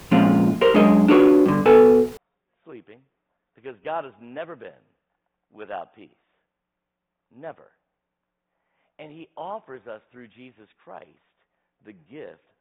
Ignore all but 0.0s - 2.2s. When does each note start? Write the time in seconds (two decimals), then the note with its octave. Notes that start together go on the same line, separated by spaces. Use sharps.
0.11 A#2 F3 G#3 C4 C#4 F4
0.61 G4 A#4 C5
0.74 F#2 G#3 D4 G#4 C#5 D#5
1.08 D4 F4 F#4 G#4 B4 C#5
1.46 G2 D3
1.66 B2 A4 B4 G#5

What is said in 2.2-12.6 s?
Sleeping. Because God has never been without peace. Never. And He offers us through Jesus Christ the gift